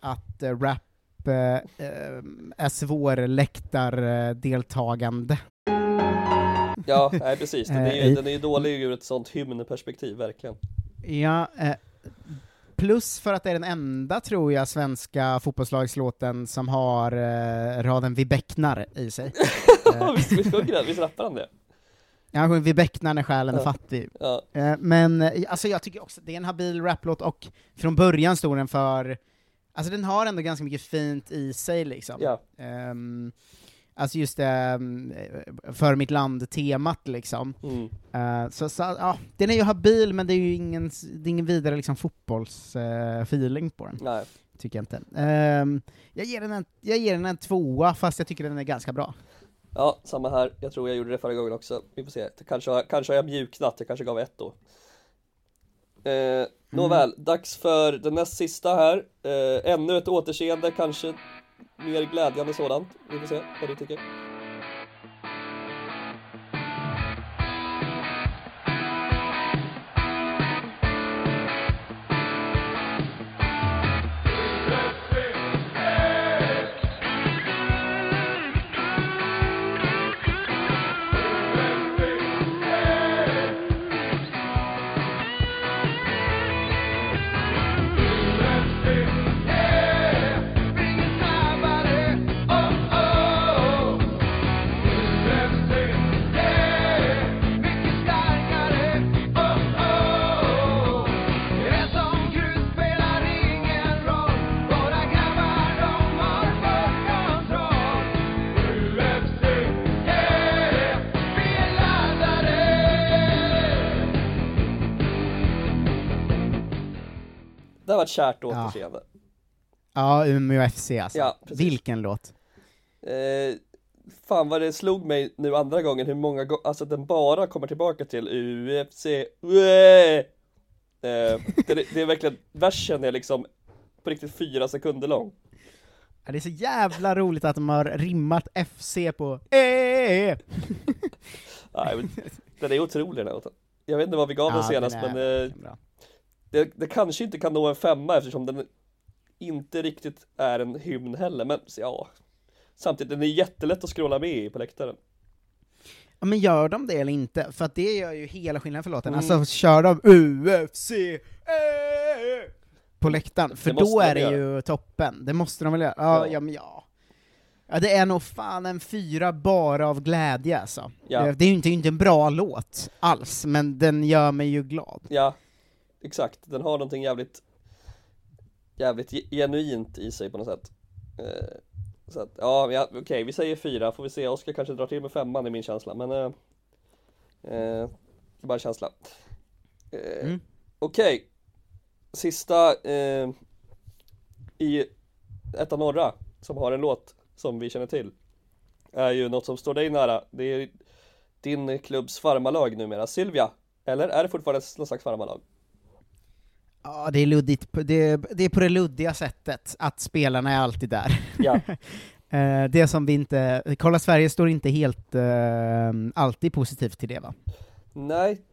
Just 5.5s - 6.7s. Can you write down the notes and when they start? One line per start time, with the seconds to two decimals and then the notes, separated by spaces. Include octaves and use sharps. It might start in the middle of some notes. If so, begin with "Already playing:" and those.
5.67 G#3 G#5
5.99 F#2 G#5
6.26 B5
6.31 F#2 A#5
6.55 A#5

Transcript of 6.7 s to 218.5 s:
Ja, nej precis, den är Eh, ju, den är ju dålig ur ett sånt hymnperspektiv, verkligen Ja, eh, plus för att det är den enda, tror jag, svenska fotbollslagslåten som har eh, raden Vi becknar i sig. Eh, visst, visst sjunger visst rappar han det? Ja, han sjunger Vi becknar när själen är fattig. Ja. Eh, men eh, alltså jag tycker också det är en habil raplåt, och från början stod den för, alltså den har ändå ganska mycket fint i sig liksom. Ja. Ehm, alltså just det, ehm, för mitt land-temat liksom. Mm. Eh, så, så ja, den är ju habil, men det är ju ingen, det är ingen vidare liksom fotbollsfeeling på den. Nej. Tycker jag inte. Ehm, jag, ger den en, jag ger den en tvåa, fast jag tycker den är ganska bra. Ja, samma här, jag tror jag gjorde det förra gången också Vi får se, kanske, kanske har jag mjuknat, jag kanske gav ett då eh, Nåväl, dags för den näst sista här eh, Ännu ett återseende, kanske mer glädjande sådant. Vi får se vad du tycker. Har varit kärt återseende Ja, Umeå FC alltså. Ja. Vilken låt. Eh, fan vad det slog mig nu andra gången hur många gånger, alltså den bara kommer tillbaka till UFC, Ué! eh, det, det är verkligen, versen är liksom på riktigt fyra sekunder lång Ja, det är så jävla roligt att de har rimmat FC på eh. Nej, men, Den är otrolig den här låten Jag vet inte vad vi gav Ja, den senast den är men eh. Det, det kanske inte kan nå en femma eftersom den inte riktigt är en hymn heller men ja Samtidigt, den är jättelätt att scrolla med i på läktaren Ja, men gör de det eller inte? För att det gör ju hela skillnaden för låten. Mm. Alltså, kör de UFC eh, på läktaren, för då är det göra. ju toppen. Det måste de väl göra? Ja, Ja. ja. men ja. Ja, det är nog fan en fyra bara av glädje alltså. Ja. Det, det är ju inte, inte en bra låt alls, men den gör mig ju glad. Ja, exakt. Den har någonting jävligt jävligt ge- genuint i sig på något sätt. Eh, så att, ja, ja okej, vi säger fyra, får vi se. Oskar kanske drar till med femman i min känsla, men eh, eh, bara känsla. Eh, Mm. Okej, sista eh, i Etta Norra, som har en låt som vi känner till, är ju något som står dig nära. Det är din klubbs farmarlag numera, Sylvia. Eller är det fortfarande någon slags farmarlag? Ja, det är luddigt, det, det är på det luddiga sättet, att spelarna är alltid där. Ja. Eh, det som vi inte, Kolla Sverige står inte helt eh, alltid positivt till det va? Nej,